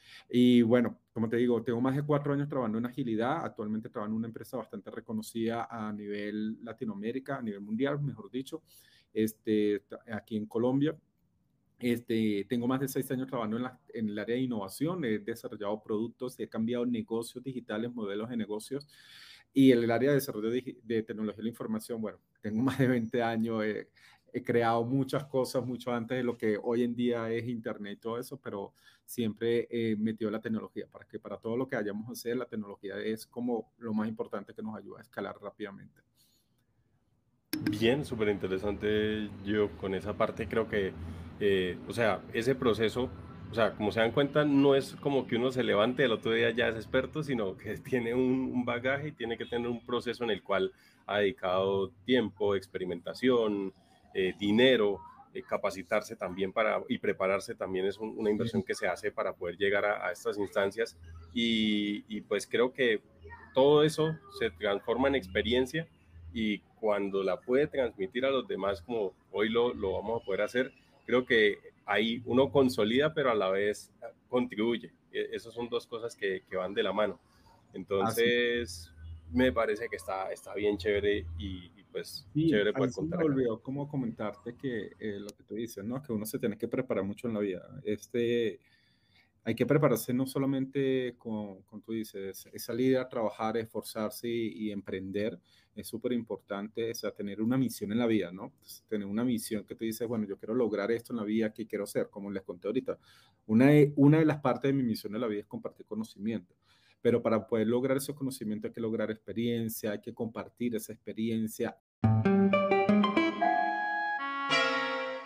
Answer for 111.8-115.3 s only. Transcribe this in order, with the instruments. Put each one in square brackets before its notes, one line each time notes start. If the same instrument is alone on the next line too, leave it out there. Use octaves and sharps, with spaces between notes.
[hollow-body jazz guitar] A2
G3
D5
G4
G#3
C6
E4
[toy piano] F5 F#5 [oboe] G#5
[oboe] C#4
[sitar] C4 A#4 E5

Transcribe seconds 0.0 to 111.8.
Y bueno, como te digo, tengo más de cuatro años trabajando en agilidad. Actualmente trabajo en una empresa bastante reconocida a nivel Latinoamérica, a nivel mundial, mejor dicho, este, aquí en Colombia. Este, tengo más de seis años trabajando en, en, el área de innovación, he desarrollado productos, he cambiado negocios digitales, modelos de negocios y en el área de desarrollo de, tecnología de la información, bueno, tengo más de 20 años, he creado muchas cosas mucho antes de lo que hoy en día es Internet y todo eso, pero siempre he metido la tecnología para que para todo lo que hayamos a hacer, la tecnología es como lo más importante que nos ayuda a escalar rápidamente. Bien, súper interesante yo con esa parte. Creo que, eh, o sea, ese proceso, o sea, como se dan cuenta, no es como que uno se levante el otro día ya es experto, sino que tiene un bagaje y tiene que tener un proceso en el cual ha dedicado tiempo, experimentación, eh, dinero, eh, capacitarse también para y prepararse también es una inversión que se hace para poder llegar a, estas instancias. Y, pues creo que todo eso se transforma en experiencia y cuando la puede transmitir a los demás como hoy lo, lo vamos a poder hacer, creo que ahí uno consolida pero a la vez contribuye. E, esas son dos cosas que, que van de la mano. Entonces, me parece que está, está bien chévere y, pues chévere poder contar. Me olvidó como comentarte que eh, lo que tú dices, ¿no? Que uno se tiene que preparar mucho en la vida. Este, hay que prepararse no solamente con, con tú dices, es salir a trabajar, esforzarse y, emprender, es súper importante, o sea, tener una misión en la vida, ¿no? tener una misión que tú dices, bueno, yo quiero lograr esto en la vida, ¿qué quiero ser? Como les conté ahorita. Una una de las partes de mi misión en la vida es compartir conocimiento pero para poder lograr ese conocimiento hay que lograr experiencia, hay que compartir esa experiencia,